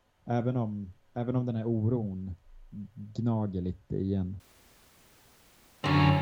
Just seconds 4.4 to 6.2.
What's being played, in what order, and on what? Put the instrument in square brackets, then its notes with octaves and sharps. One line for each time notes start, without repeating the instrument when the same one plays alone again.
[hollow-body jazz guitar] F#2 D3 [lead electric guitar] C4 C#4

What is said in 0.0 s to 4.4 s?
Även om, även om den här oron gnager lite igen.